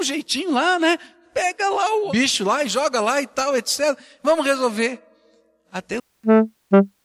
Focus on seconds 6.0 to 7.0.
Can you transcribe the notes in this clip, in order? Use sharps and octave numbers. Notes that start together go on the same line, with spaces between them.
A3
G3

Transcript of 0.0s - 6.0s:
jeitinho lá, né? Pega lá o bicho lá e joga lá e tal, etc. Vamos resolver. Até